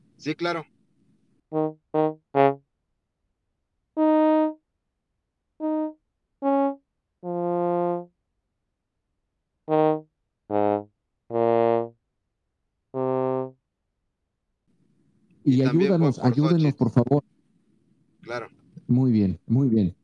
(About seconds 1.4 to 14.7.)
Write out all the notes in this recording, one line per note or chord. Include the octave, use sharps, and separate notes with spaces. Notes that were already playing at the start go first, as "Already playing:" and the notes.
D#3
D#3
C#3
D#4
D#4
C#4
F3
D#3
G#2
A#2
C3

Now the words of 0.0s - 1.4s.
Sí, claro.